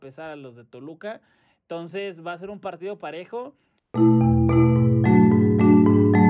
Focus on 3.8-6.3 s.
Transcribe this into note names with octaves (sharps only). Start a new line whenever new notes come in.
B2 A3 E4
E2
B2 A3 E4
G#2
F#3 A3 D4 F#4
G#2
F#3 A3 D4 F#4
G#2
F#3 A3